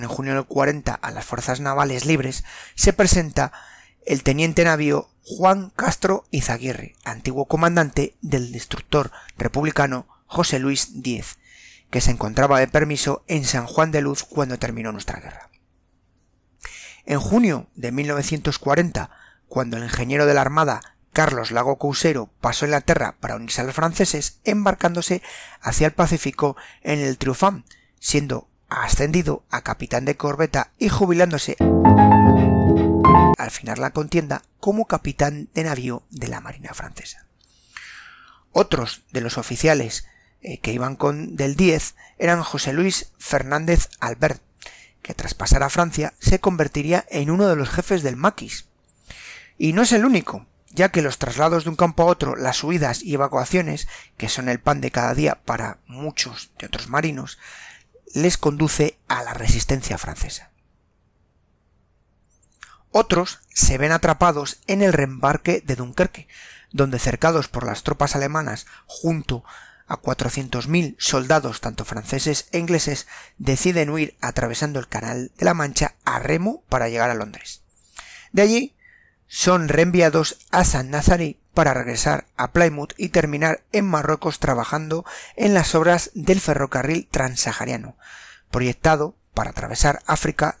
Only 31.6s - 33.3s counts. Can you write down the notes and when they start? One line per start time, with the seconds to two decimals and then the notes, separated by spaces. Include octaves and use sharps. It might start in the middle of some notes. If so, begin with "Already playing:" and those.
Already playing: F2 E3 A3 C4
31.85 G#2 G#3 C4 A5
31.98 G#5
32.11 A5
32.25 F2 C3 G#3 C4
32.65 F2 E3 G#3
33.05 E2 D3 F3 G#3 C6
33.14 A5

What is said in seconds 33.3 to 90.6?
al final la contienda como capitán de navío de la Marina francesa. Otros de los oficiales eh, que iban con del 10 eran José Luis Fernández Albert, que tras pasar a Francia se convertiría en uno de los jefes del maquis. Y no es el único, ya que los traslados de un campo a otro, las huidas y evacuaciones, que son el pan de cada día para muchos de otros marinos, les conduce a la resistencia francesa. Otros se ven atrapados en el reembarque de Dunkerque, donde cercados por las tropas alemanas junto a 400.000 soldados tanto franceses e ingleses deciden huir atravesando el Canal de la Mancha a remo para llegar a Londres. De allí son reenviados a San Nazari para regresar a Plymouth y terminar en Marruecos trabajando en las obras del ferrocarril transsahariano, proyectado para atravesar África